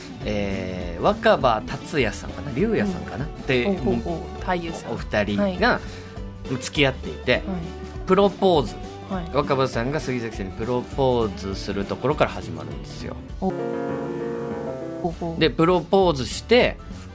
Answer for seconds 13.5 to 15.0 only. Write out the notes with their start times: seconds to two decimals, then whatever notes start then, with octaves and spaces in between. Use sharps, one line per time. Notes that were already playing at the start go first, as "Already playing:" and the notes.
Already playing: C#3 F3
13.59 A#3
13.73 C#3
13.89 D2
14.05 F3
14.20 A#3
14.35 C#3
14.51 D2
14.66 C3
14.81 E3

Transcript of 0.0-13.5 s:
えー若葉達也さん龍也さんかな、でお二人が付き合っていて、はい。プロポーズ。はい。若葉さんが杉咲さんにプロポーズするところから始まるんですよ。